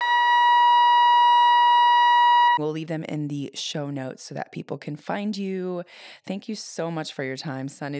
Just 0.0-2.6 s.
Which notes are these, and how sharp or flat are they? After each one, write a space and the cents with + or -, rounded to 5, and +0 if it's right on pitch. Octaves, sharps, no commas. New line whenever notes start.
B5 -45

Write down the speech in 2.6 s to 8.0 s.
We'll leave them in the show notes so that people can find you. Thank you so much for your time, Sunne.